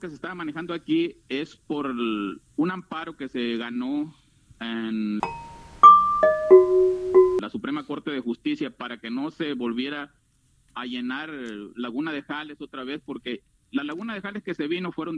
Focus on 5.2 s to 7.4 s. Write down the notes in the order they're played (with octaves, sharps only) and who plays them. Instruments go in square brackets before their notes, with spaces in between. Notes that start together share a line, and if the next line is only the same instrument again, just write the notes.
[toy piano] A#5
D6
D#5
F#4
F#4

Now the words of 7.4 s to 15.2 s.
la Suprema Corte de Justicia para que no se volviera a llenar Laguna de Jales otra vez, porque la Laguna de Jales que se vino fueron